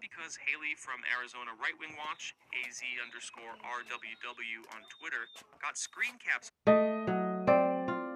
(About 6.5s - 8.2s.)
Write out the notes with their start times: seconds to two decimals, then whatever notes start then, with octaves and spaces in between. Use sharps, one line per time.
6.67 A3 D#5
7.07 F#3
7.47 C4 D5
7.88 F4